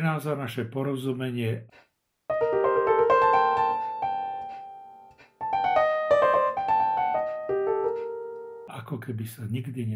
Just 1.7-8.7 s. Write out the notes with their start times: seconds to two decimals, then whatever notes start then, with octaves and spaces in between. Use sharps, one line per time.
2.30 D#5
2.41 A#4
2.53 G4
2.64 C5
2.76 A#4
2.87 A4
2.99 A#4
3.10 C5
3.22 A5
3.33 G5
3.57 A5
4.02 G5
5.41 A5
5.53 G5
5.64 F#5
5.76 D#5
6.11 D5
6.22 C5
6.34 C5
6.57 G5
6.68 A5
6.80 G5
6.97 F#5
7.14 D#5
7.49 G4
7.67 A4
7.84 A#4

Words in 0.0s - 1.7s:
nás a naše porozumenie